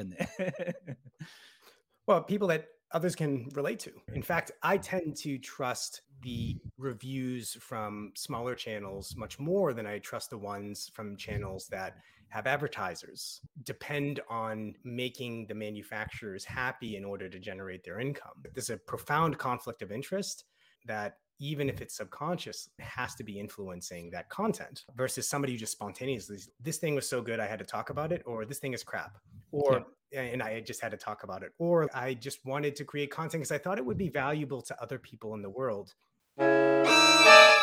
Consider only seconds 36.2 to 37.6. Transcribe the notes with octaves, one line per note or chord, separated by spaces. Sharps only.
C#3 E4
D3 D#4 E4 D6 E6
A3 D5 D#5 G#5